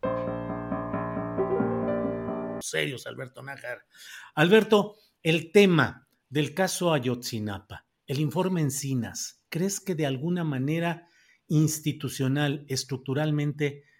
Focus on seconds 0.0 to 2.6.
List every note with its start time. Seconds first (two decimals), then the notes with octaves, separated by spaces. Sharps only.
0.03 A#1 C5
0.27 A#1
0.49 A#1
0.71 A#1
0.93 A#1
1.16 A#1
1.37 A#1 G4
1.50 G4
1.55 A#2 A#4
1.71 C5
1.82 A#1
1.88 D5
2.05 A#2
2.28 A#1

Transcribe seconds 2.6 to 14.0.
Serios, Alberto Nájar. Alberto, el tema del caso Ayotzinapa, el informe Encinas, ¿crees que de alguna manera institucional, estructuralmente,